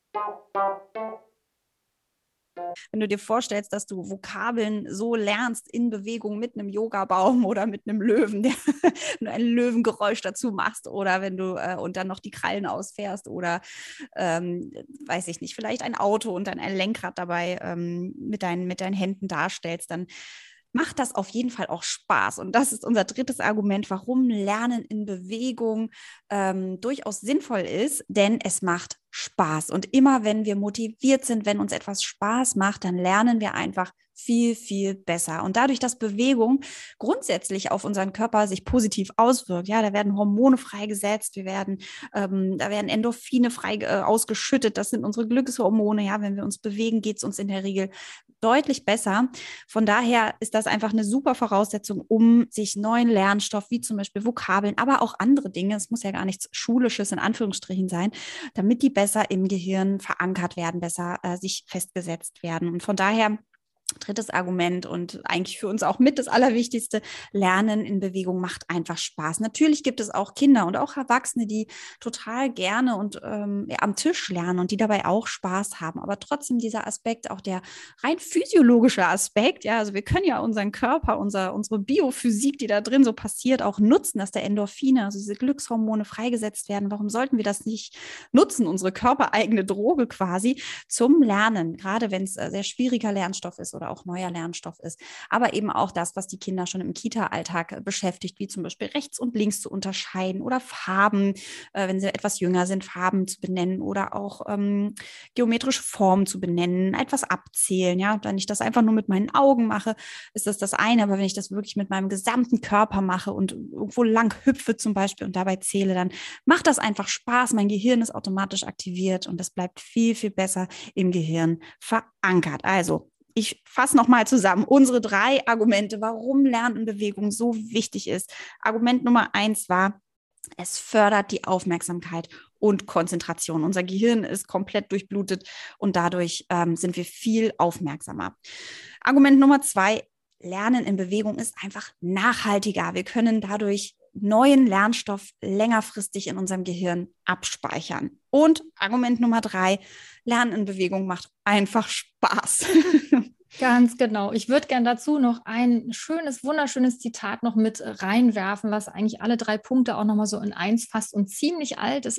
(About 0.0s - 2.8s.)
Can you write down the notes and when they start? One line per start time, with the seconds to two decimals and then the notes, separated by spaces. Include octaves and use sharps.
0.14 G#3 G#4
0.55 G3 G4
0.95 A3 A4
2.57 F3 F4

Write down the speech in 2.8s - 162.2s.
wenn du dir vorstellst, dass du Vokabeln so lernst in Bewegung mit einem Yogabaum oder mit einem Löwen, der du ein Löwengeräusch dazu machst oder wenn du äh, und dann noch die Krallen ausfährst oder ähm, weiß ich nicht, vielleicht ein Auto und dann ein Lenkrad dabei ähm, mit, deinen, mit deinen Händen darstellst, dann macht das auf jeden Fall auch Spaß. Und das ist unser drittes Argument, warum Lernen in Bewegung ähm, durchaus sinnvoll ist, denn es macht Spaß. Und immer wenn wir motiviert sind, wenn uns etwas Spaß macht, dann lernen wir einfach viel, viel besser. Und dadurch, dass Bewegung grundsätzlich auf unseren Körper sich positiv auswirkt, ja, da werden Hormone freigesetzt, wir werden, ähm, da werden Endorphine frei äh, ausgeschüttet, das sind unsere Glückshormone, ja, wenn wir uns bewegen, geht es uns in der Regel deutlich besser. Von daher ist das einfach eine super Voraussetzung, um sich neuen Lernstoff, wie zum Beispiel Vokabeln, aber auch andere Dinge, es muss ja gar nichts Schulisches in Anführungsstrichen sein, damit die besser im Gehirn verankert werden, besser äh, sich festgesetzt werden. Und von daher Drittes Argument und eigentlich für uns auch mit das Allerwichtigste, Lernen in Bewegung macht einfach Spaß. Natürlich gibt es auch Kinder und auch Erwachsene, die total gerne und ähm, am Tisch lernen und die dabei auch Spaß haben. Aber trotzdem dieser Aspekt, auch der rein physiologische Aspekt, ja, also wir können ja unseren Körper, unser, unsere Biophysik, die da drin so passiert, auch nutzen, dass der Endorphine, also diese Glückshormone freigesetzt werden. Warum sollten wir das nicht nutzen, unsere körpereigene Droge quasi zum Lernen, gerade wenn es äh, sehr schwieriger Lernstoff ist oder auch neuer Lernstoff ist, aber eben auch das, was die Kinder schon im Kita-Alltag beschäftigt, wie zum Beispiel rechts und links zu unterscheiden oder Farben, äh, wenn sie etwas jünger sind, Farben zu benennen oder auch ähm, geometrische Formen zu benennen, etwas abzählen. Ja, wenn ich das einfach nur mit meinen Augen mache, ist das das eine, aber wenn ich das wirklich mit meinem gesamten Körper mache und irgendwo lang hüpfe zum Beispiel und dabei zähle, dann macht das einfach Spaß. Mein Gehirn ist automatisch aktiviert und das bleibt viel, viel besser im Gehirn verankert. Also ich fasse nochmal zusammen unsere drei Argumente, warum Lernen in Bewegung so wichtig ist. Argument Nummer eins war, es fördert die Aufmerksamkeit und Konzentration. Unser Gehirn ist komplett durchblutet und dadurch ähm, sind wir viel aufmerksamer. Argument Nummer zwei, Lernen in Bewegung ist einfach nachhaltiger. Wir können dadurch neuen Lernstoff längerfristig in unserem Gehirn abspeichern. Und Argument Nummer drei, Lernen in Bewegung macht einfach Spaß. Ganz genau. Ich würde gern dazu noch ein schönes, wunderschönes Zitat noch mit reinwerfen, was eigentlich alle drei Punkte auch nochmal so in eins fasst und ziemlich alt ist.